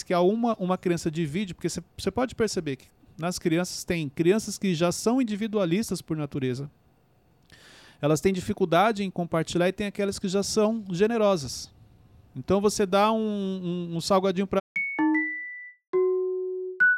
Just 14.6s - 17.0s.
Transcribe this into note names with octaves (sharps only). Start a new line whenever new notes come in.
C#7
D#4
B6
F#4
F#6